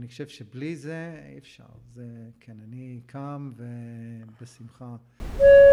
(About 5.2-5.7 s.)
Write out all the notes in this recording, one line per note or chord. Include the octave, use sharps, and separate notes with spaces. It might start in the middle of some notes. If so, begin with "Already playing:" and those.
C#5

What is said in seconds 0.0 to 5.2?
אני חושב שבלי זה אי אפשר. זה, כן, אני קם ובשמחה